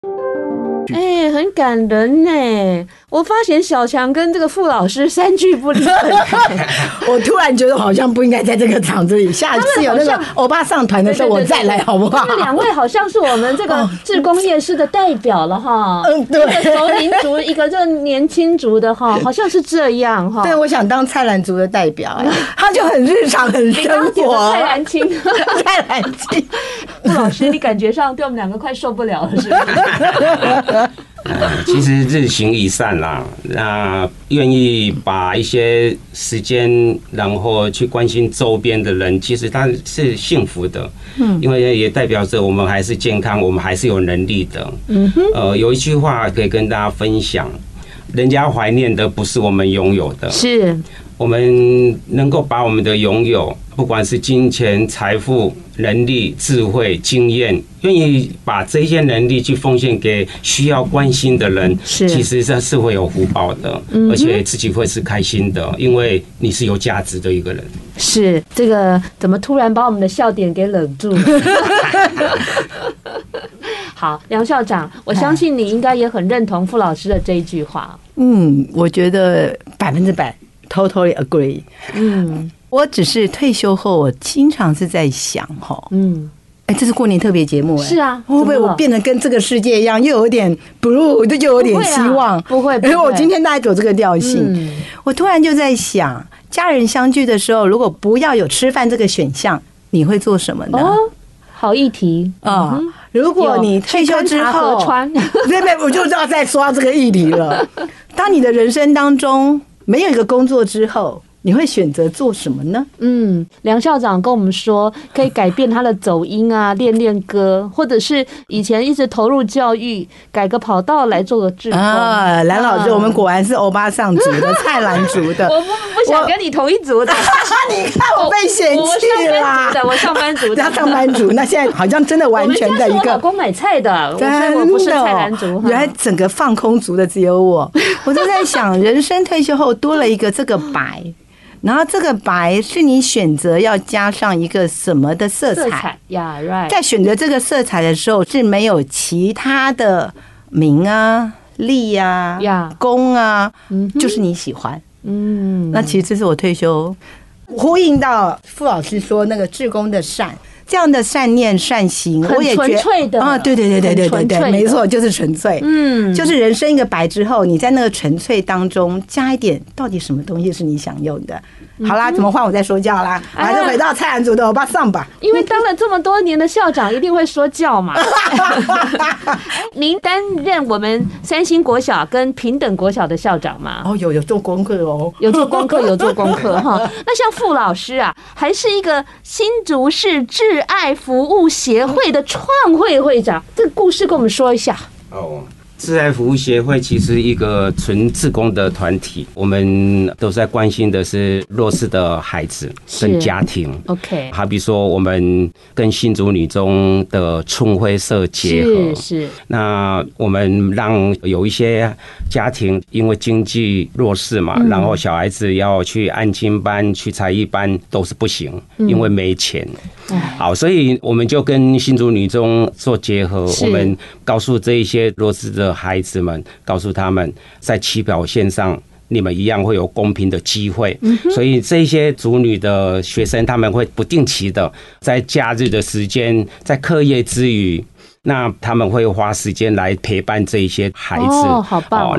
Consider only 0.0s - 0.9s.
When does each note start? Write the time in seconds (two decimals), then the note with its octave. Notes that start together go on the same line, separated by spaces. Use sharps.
0.04 G4
0.18 C5
0.35 D4
0.50 A#3
0.65 G4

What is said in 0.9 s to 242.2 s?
哎，很感人呢。我发现小强跟这个傅老师三句不离。我突然觉得好像不应该在这个场子里。下次有那个欧巴上团的时候，我再来好不好？这两位好像是我们这个志工夜市的代表了哈。嗯，对。一个熟龄族，一个这年轻族的哈， 好像是这样哈。对，我想当菜篮族的代表，他就很日常，很生活。蔡澜青，蔡澜青。傅老师，你感觉上对我们两个快受不了了，是吗？呃， 其实日行一善啦，那愿意把一些时间，然后去关心周边的人，其实他是幸福的。嗯，因为也代表着我们还是健康，我们还是有能力的。嗯哼，呃，有一句话可以跟大家分享：人家怀念的不是我们拥有的，是我们能够把我们的拥有。不管是金钱、财富、能力、智慧、经验，愿意把这些能力去奉献给需要关心的人，是其实这是会有福报的，而且自己会是开心的，因为你是有价值的一个人。是这个怎么突然把我们的笑点给冷住了？好，梁校长，我相信你应该也很认同傅老师的这一句话。嗯，我觉得百分之百，totally agree。嗯。我只是退休后，我经常是在想，哈，嗯，哎，这是过年特别节目，哎，是啊，会不会我变得跟这个世界一样，又有点 blue，又有点希望？不会，因为我今天大概走这个调性，我突然就在想，家人相聚的时候，如果不要有吃饭这个选项，你会做什么呢？哦，好议题啊！如果你退休之后，对对，我就要再说到这个议题了。当你的人生当中没有一个工作之后。你会选择做什么呢？嗯，梁校长跟我们说，可以改变他的走音啊，练练歌，或者是以前一直投入教育，改个跑道来做个志工啊。蓝老师，我们果然是欧巴上族的， 菜篮族的。我不不想跟你同一族的。你看我被嫌弃了。我上班族，他上班族。那现在好像真的完全的一个。我老公买菜的，真的我不是菜篮族。原来整个放空族的只有我。我就在想，人生退休后多了一个这个白。然后这个白是你选择要加上一个什么的色彩呀？Right，在选择这个色彩的时候是没有其他的 名啊、利呀、功啊，就是你喜欢。嗯，那其实这是我退休呼应到傅老师说那个志工的善。这样的善念善行，我也觉得啊，对对对对对对对，没错，就是纯粹。嗯，就是人生一个白之后，你在那个纯粹当中加一点，到底什么东西是你想用的？好啦，怎么换我再说教啦？还是回到菜篮族的欧巴上吧。因为当了这么多年的校长，一定会说教嘛。您担任我们三星国小跟平等国小的校长吗？哦，有有做功课哦，有做功课，有做功课哈。那像傅老师啊，还是一个新竹市志爱服务协会的创会会长，这个故事跟我们说一下。哦，志爱服务协会其实一个纯自工的团体，我们都在关心的是弱势的孩子跟家庭。OK，好比说我们跟新竹女中的春晖社结合，是，是。那我们让有一些家庭因为经济弱势嘛，然后小孩子要去安亲班、去才艺班都是不行，因为没钱。好，所以我们就跟新竹女中做结合，我们告诉这一些弱势的孩子们，告诉他们在起跑线上，你们一样会有公平的机会。所以这些族女的学生，他们会不定期的在假日的时间，在课业之余。那他们会花时间来陪伴这一些孩子，哦，好棒哦！